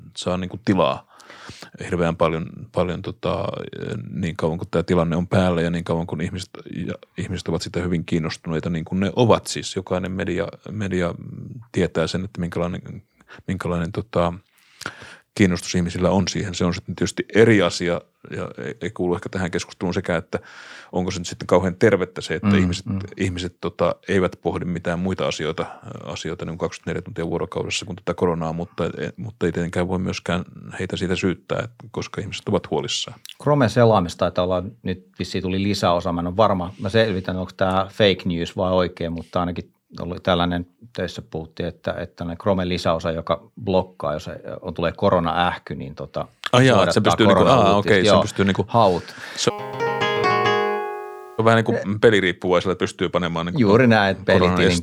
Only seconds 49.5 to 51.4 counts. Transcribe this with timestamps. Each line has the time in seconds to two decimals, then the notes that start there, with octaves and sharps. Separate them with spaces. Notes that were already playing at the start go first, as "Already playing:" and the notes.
Already playing: G#3
49.59 C3
49.73 C3
49.80 A#4
49.86 G#3
50.01 G#3 G#4
50.16 A#2
50.24 F#4
50.30 G#3
50.45 G#3 G#4